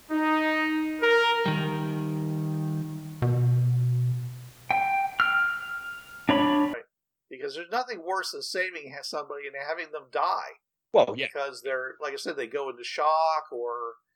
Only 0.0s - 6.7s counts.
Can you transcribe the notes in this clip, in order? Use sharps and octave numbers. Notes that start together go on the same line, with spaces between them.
D#4
A#4
D#3 G3
B2
G5
F6
D4 C#5 B5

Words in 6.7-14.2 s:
because there's nothing worse than saving somebody and having them die. Well, yeah. Because they're like I said, they go into shock, or